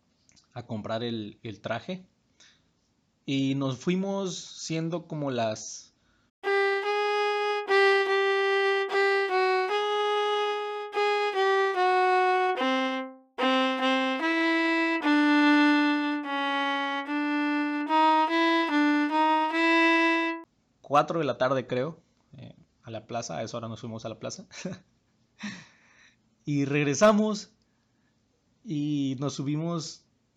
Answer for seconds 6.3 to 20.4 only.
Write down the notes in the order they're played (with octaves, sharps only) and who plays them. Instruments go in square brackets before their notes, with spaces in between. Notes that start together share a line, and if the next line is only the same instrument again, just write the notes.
[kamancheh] G4
G#4
G4
G4
G4
F#4
G#4
G#4
G4
F#4
C4
C4
C4
E4
D4
C#4
D4
D#4
E4
D4
D#4
E4